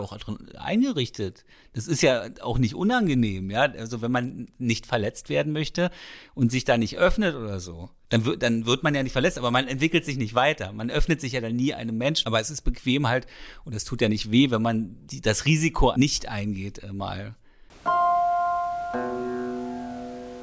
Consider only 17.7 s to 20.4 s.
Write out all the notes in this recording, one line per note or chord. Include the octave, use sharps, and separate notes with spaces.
F5 C6
B2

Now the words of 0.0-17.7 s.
auch eingerichtet. Das ist ja auch nicht unangenehm, ja. Also wenn man nicht verletzt werden möchte und sich da nicht öffnet oder so, dann wird, dann wird man ja nicht verletzt, aber man entwickelt sich nicht weiter. Man öffnet sich ja dann nie einem Menschen. Aber es ist bequem halt, und es tut ja nicht weh, wenn man die, das Risiko nicht eingeht, äh, mal